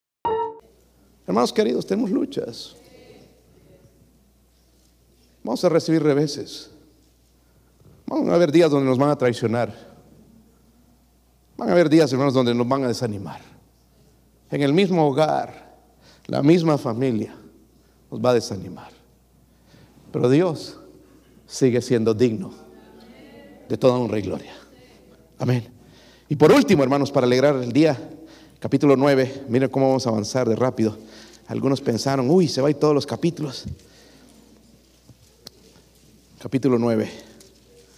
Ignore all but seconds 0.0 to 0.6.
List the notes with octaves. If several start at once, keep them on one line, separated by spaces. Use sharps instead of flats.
A4 A5 A#5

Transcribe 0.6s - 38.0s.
Hermanos queridos, tenemos luchas. Vamos a recibir reveses. Van a haber días donde nos van a traicionar. Van a haber días, hermanos, donde nos van a desanimar. En el mismo hogar, la misma familia nos va a desanimar. Pero Dios sigue siendo digno de toda honra y gloria. Amén. Y por último, hermanos, para alegrar el día, capítulo 9, miren cómo vamos a avanzar de rápido. Algunos pensaron, uy, se va a todos los capítulos. Capítulo 9,